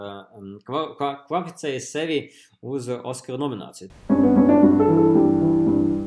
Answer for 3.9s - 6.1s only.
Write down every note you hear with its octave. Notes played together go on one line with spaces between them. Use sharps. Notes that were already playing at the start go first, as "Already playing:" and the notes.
G2 C#4
B3
G2 C#4
D4
G2 F#4
A4
E3
A4
G2 G4
E3
G2